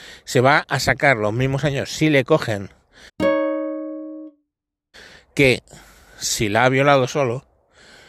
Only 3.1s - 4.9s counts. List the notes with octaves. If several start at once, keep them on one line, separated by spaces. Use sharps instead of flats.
D#4 C#5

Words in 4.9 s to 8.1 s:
que si la ha violado solo.